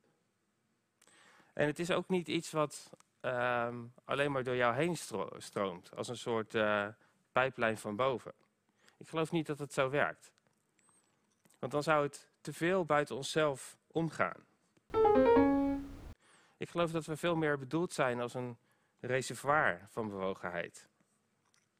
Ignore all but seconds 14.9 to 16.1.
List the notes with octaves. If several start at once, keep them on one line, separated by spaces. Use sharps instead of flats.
A4
G#4
C4
A#4
C#4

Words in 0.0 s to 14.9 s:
En het is ook niet iets wat ehm, alleen maar door jou heen stroomt, als een soort uh, pijplijn van boven. Ik geloof niet dat het zo werkt. Want dan zou het te veel buiten onszelf omgaan.